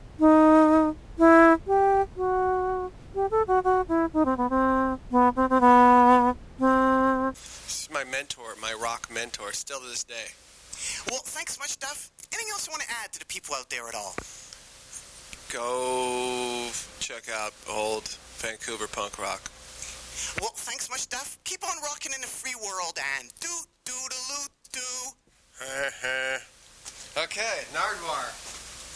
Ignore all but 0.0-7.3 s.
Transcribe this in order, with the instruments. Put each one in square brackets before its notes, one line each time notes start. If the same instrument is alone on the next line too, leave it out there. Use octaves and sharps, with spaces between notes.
[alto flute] D#4
E4
G4
F#4
G4
A4
F#4
F#4
E4
D#4
C4
B3
C4
B3
C4
C4
B3
C4